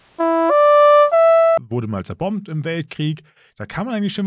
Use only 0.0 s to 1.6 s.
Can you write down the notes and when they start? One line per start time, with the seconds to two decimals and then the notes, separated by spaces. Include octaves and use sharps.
0.19 E4
0.50 D5
1.13 E5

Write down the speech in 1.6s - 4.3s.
wurde mal zerbombt im Weltkrieg. Da kann man eigentlich schon